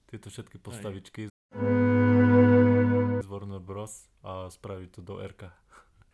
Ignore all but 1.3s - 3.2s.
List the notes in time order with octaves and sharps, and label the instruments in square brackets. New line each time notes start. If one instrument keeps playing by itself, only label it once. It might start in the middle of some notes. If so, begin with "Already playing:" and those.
[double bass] G#2 B3